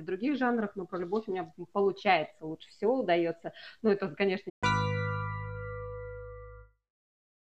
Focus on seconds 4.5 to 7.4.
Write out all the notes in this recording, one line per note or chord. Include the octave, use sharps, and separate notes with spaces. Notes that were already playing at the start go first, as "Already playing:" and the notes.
G#1 B4 D6 F6 B6